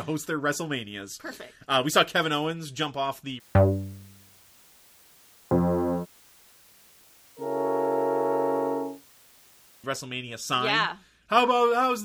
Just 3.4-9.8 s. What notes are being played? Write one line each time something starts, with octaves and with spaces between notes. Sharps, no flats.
G2
F2
C#3 C#4 E4 F#4 A4 A#4